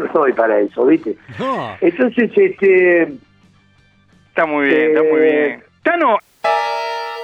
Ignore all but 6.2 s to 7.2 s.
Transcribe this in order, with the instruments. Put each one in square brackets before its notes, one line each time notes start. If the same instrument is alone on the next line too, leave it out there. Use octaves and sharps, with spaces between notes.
[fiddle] A#4 [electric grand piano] D5 E5 G#5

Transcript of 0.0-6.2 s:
no soy para eso, viste. No. Entonces, este... Está muy bien, está muy Eh, bien. Tano,